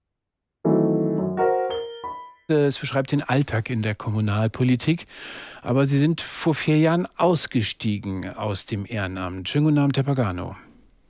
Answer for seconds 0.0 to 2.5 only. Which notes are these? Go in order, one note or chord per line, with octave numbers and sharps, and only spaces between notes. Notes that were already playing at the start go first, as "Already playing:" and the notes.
D#3 E3 F#3 A3 C4
F#2
F#4 A#4 C5
A#4 G7
B5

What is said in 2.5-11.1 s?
Es beschreibt den Alltag in der Kommunalpolitik. Aber Sie sind vor vier Jahren ausgestiegen aus dem Ehrenamt. Schönen guten Abend, Herr Pagano.